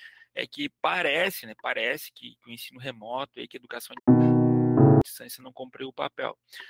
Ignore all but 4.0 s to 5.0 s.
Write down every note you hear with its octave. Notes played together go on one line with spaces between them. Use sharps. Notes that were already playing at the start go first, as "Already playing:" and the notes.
B2 D#3
A2 C#3